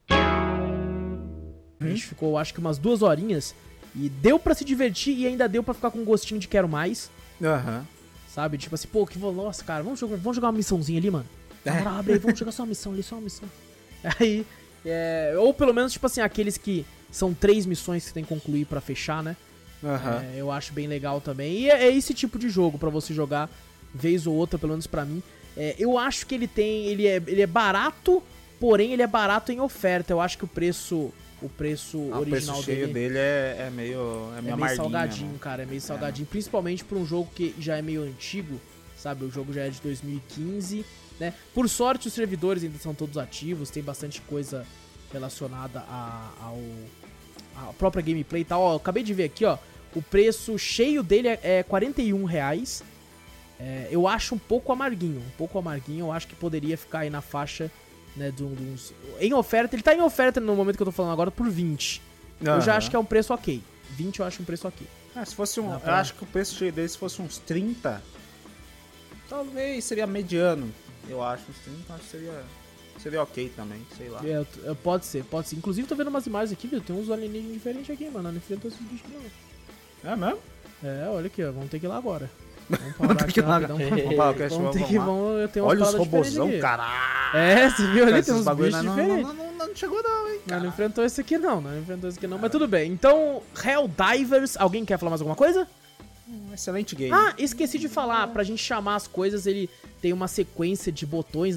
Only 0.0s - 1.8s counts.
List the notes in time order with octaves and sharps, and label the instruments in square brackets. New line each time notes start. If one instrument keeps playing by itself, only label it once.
[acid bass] D#2 [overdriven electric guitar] F#3 [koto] E4 G#4 C#5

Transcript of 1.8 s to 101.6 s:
gente ficou, acho que umas duas horinhas. E deu pra se divertir e ainda deu pra ficar com um gostinho de quero mais. Aham. Sabe? Tipo assim, pô, que nossa, cara, vamos jogar, vamos jogar uma missãozinha ali, mano. Na É. abre aí, vamos jogar só uma missão ali, só uma missão. Aí, é, ou pelo menos, tipo assim, aqueles que são três missões que você tem que concluir pra fechar, né? Aham. É, eu acho bem legal também. E é, é esse tipo de jogo pra você jogar vez ou outra, pelo menos pra mim. É, eu acho que ele tem, ele é, ele é barato, porém ele é barato em oferta. Eu acho que o preço, o preço Ah, o original preço cheio dele dele é, é meio. É é meio meio amarguinho. salgadinho, né? cara. É meio salgadinho. Principalmente pra um jogo que já é meio antigo, sabe? O jogo já é de 2015, né? Por sorte, os servidores ainda são todos ativos. Tem bastante coisa relacionada a, ao a própria gameplay e tal. Ó, acabei de ver aqui, ó. O preço cheio dele é, é 41 reais. É, eu acho um pouco amarguinho. Um pouco amarguinho. Eu acho que poderia ficar aí na faixa, né? De, uns... Em oferta. Ele tá em oferta no momento que eu tô falando agora por 20. Eu já acho que é um preço ok. 20 eu acho um preço ok. Ah, se fosse um. Dá Eu pra- acho que o preço dele, se fosse uns 30, talvez seria mediano. Eu acho, uns 30, acho que seria. Seria ok também, sei lá. É, eu- pode ser, pode ser. Inclusive, tô vendo umas imagens aqui, viu? Tem uns alienígenas diferentes aqui, mano. Não enfrentou esses bichos, não. É mesmo? É, olha aqui, ó. Vamos ter que ir lá agora. Vamos ir lá rapidão. Vamos para o cast, Vamos ter vamos que vamos, eu tenho Olha os aqui. caralho. É, você viu ali? Esses Tem uns bagulho bichos não, diferentes. não, não, não, não chegou não, hein, Não, cara. não enfrentou esse aqui não, não enfrentou esse aqui não, mas tudo bem. Então, Helldivers, alguém quer falar mais alguma coisa? Um excelente game. Ah, esqueci de falar, pra gente chamar as coisas, ele tem uma sequência de botões,